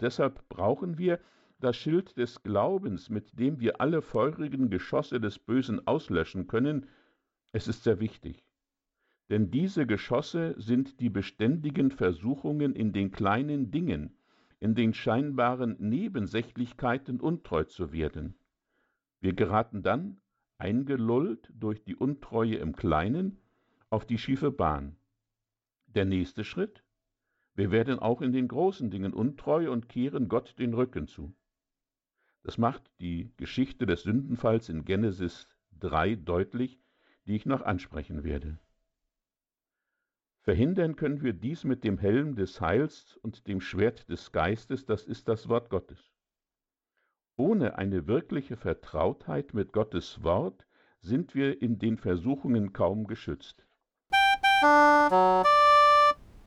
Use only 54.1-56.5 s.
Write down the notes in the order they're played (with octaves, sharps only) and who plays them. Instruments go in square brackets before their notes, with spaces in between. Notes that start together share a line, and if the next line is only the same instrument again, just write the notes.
[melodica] G5
G5
D4
F#3
D5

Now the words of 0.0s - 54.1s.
deshalb brauchen wir das Schild des Glaubens, mit dem wir alle feurigen Geschosse des Bösen auslöschen können, es ist sehr wichtig, denn diese Geschosse sind die beständigen Versuchungen in den kleinen Dingen, in den scheinbaren Nebensächlichkeiten untreu zu werden. Wir geraten dann, eingelullt durch die Untreue im Kleinen, auf die schiefe Bahn. Der nächste Schritt? Wir werden auch in den großen Dingen untreu und kehren Gott den Rücken zu. Das macht die Geschichte des Sündenfalls in Genesis 3 deutlich, die ich noch ansprechen werde. Verhindern können wir dies mit dem Helm des Heils und dem Schwert des Geistes, das ist das Wort Gottes. Ohne eine wirkliche Vertrautheit mit Gottes Wort sind wir in den Versuchungen kaum geschützt.